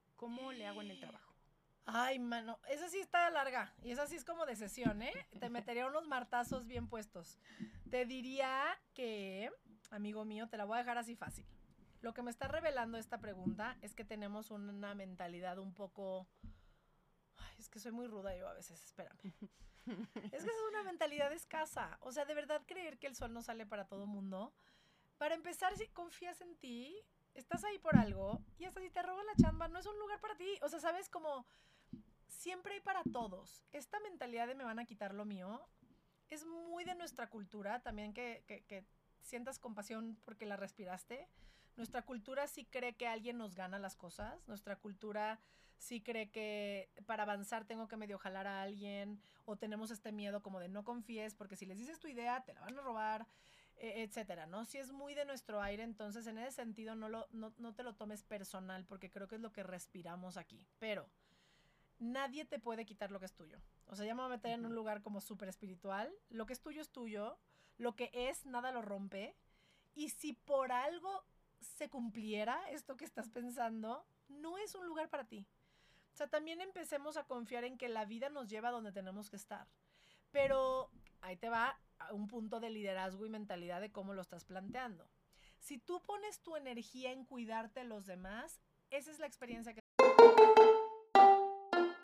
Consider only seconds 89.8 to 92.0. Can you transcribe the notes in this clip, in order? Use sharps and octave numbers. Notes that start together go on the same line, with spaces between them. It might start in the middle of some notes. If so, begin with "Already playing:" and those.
C5
A#4
A4
A4
G4
F4